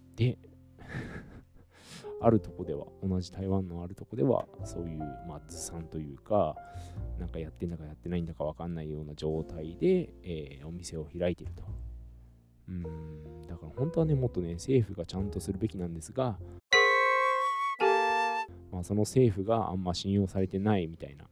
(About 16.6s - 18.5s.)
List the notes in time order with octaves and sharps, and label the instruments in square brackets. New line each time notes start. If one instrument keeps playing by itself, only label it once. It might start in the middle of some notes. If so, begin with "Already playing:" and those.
[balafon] G#4 A#4 F#5 [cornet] C5 [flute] C#6 [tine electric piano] B6
[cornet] A#3 [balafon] G4 A4 G#5 [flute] A5